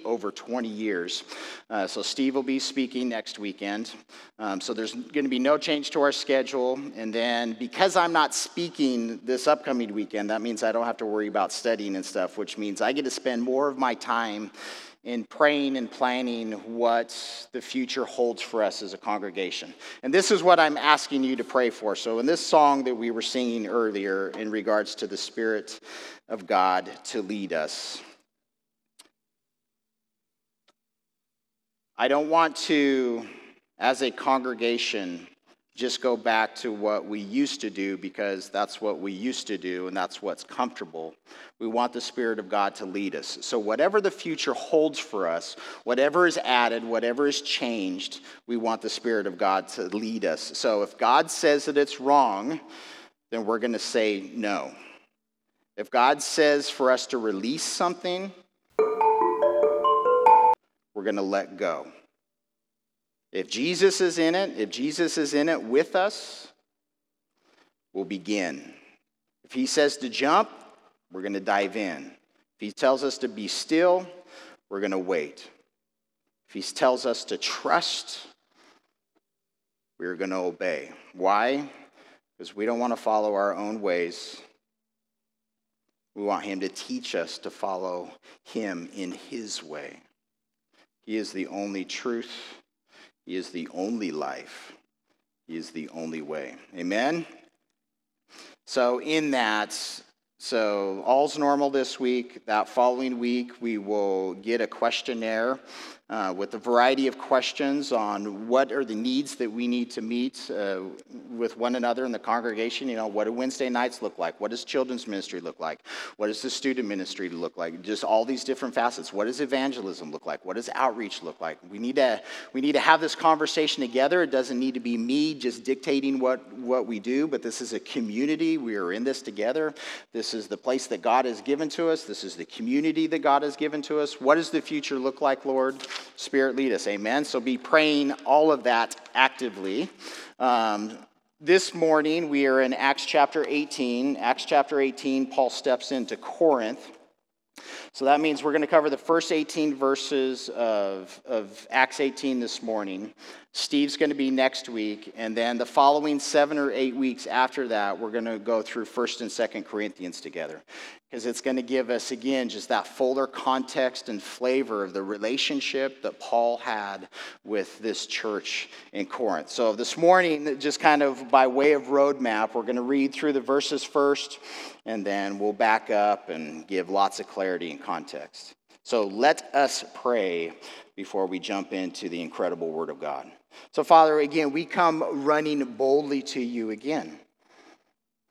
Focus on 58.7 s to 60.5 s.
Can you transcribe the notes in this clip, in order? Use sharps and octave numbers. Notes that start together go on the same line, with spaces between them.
A4
A5
F4
D5
A4
C6
B4
A5